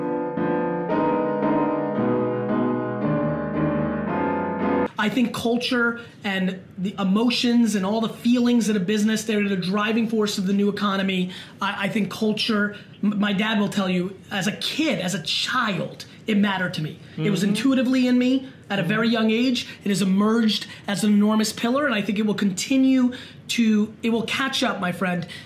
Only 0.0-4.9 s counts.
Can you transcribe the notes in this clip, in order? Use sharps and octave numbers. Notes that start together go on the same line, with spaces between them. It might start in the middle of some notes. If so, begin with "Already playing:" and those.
Already playing: D3 F3 B3
D3 F3 B3
D3 G#3 B3 D#4 A#4
D3 G#3 B3 D#4 A#4
B2 G#3 B3 D#4
B2 G#3 B3 D#4
D#2 D#3 G#3 D4
D#2 D#3 G#3 D4
F#2 F3 G#3 B3 F4
F#2 F3 G#3 B3 F4